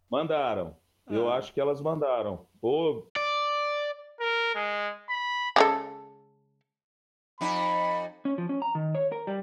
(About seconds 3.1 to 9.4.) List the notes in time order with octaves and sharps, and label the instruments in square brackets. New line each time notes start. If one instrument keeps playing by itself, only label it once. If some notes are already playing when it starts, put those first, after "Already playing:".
[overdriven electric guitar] D5
[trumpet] A#4
G#3
B5
[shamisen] C#3 G#3 A4
[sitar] F2 D#4 [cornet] B5
[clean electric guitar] C#4
F3
C#4
A#5
D#3
C#5
A#4
G3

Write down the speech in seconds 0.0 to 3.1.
Mandaram. Eu Ah. acho que elas mandaram. Ou,